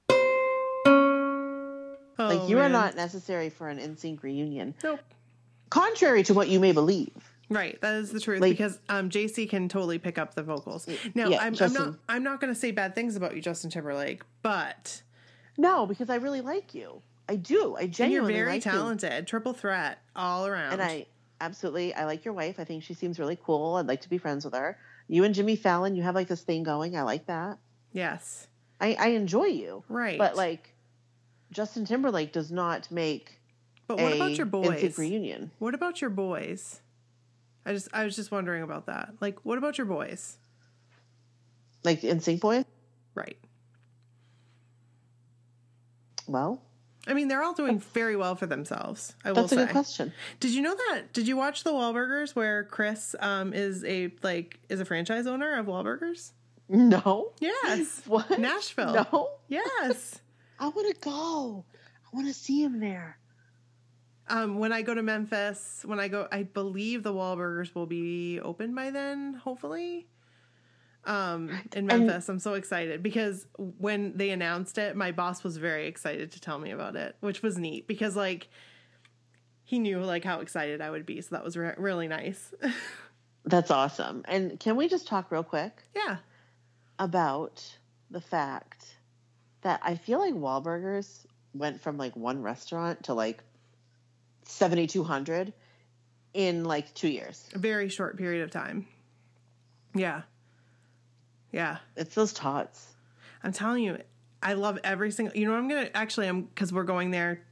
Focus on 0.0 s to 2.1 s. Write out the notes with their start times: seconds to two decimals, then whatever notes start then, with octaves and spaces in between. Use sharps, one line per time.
0.10 C5
0.85 C#4